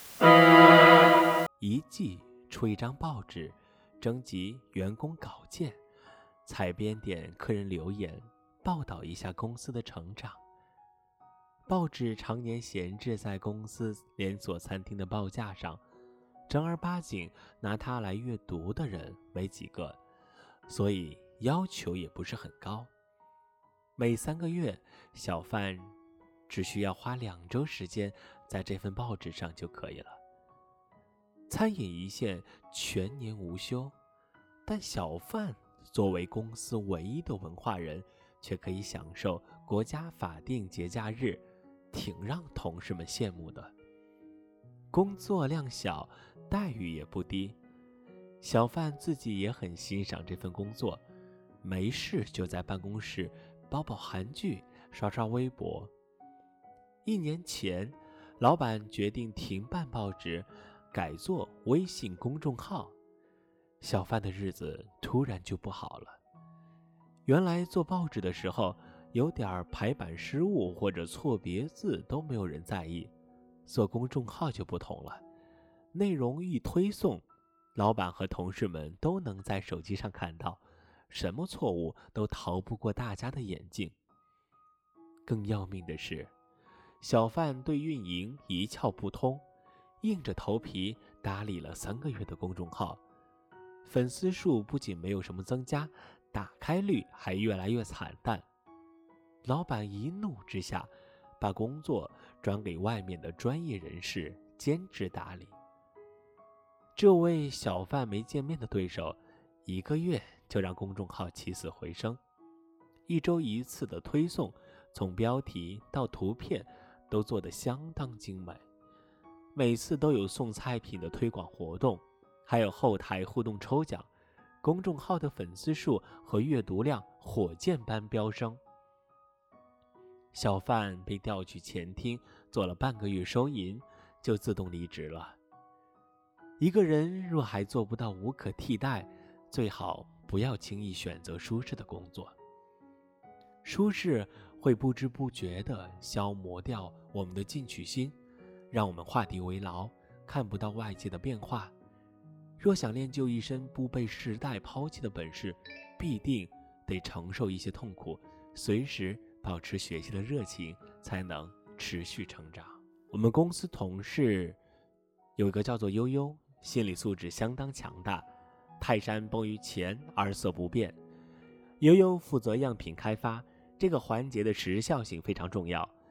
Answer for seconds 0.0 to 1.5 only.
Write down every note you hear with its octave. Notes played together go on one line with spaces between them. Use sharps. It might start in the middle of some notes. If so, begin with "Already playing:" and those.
E3 F3 E4 D#5 F5 B5